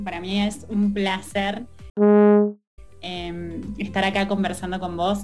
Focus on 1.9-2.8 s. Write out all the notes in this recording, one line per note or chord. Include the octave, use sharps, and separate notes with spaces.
G#3